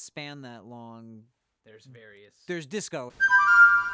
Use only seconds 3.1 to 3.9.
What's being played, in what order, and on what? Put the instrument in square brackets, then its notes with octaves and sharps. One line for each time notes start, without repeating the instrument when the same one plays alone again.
[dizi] G6
B5
D6
F6